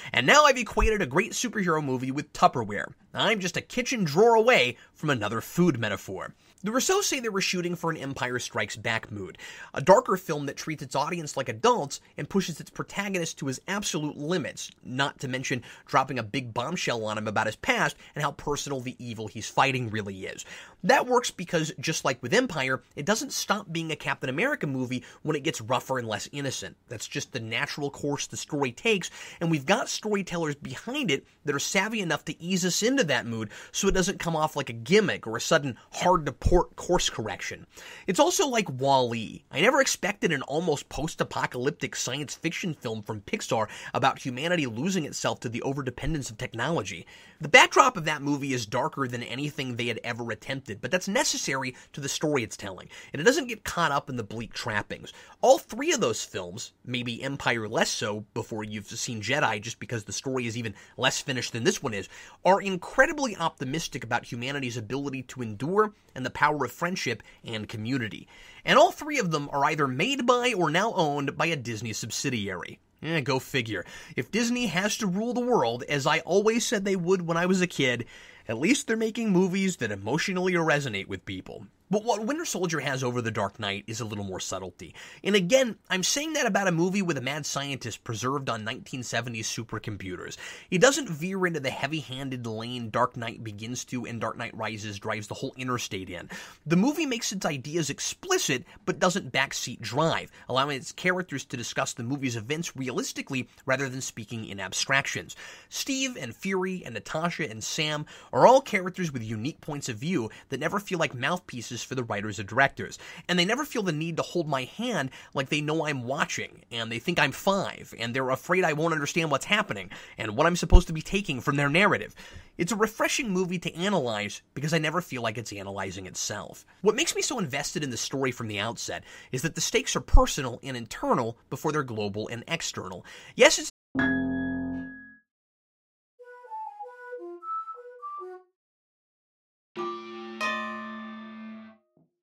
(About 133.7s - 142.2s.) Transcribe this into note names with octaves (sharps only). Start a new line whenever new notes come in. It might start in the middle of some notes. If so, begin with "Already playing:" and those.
F1 G#6
B4
A5
G#5
B4
F4
E6
B4
D6
F#4
A3 F4 G5 D6
D5 D#5 C6